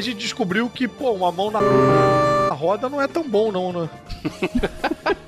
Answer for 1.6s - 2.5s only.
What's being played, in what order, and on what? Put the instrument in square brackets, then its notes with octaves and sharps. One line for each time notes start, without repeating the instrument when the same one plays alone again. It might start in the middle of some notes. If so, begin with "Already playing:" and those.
Already playing: [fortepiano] C3 G#3 [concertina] D5
[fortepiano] C3
D#3